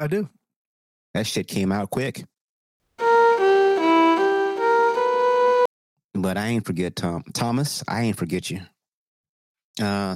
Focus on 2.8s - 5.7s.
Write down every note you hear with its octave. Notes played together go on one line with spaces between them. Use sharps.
A#4
G4
E4
G4
A#4
B4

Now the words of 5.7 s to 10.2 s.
But I ain't forget Tom. Thomas, I ain't forget you. Uh,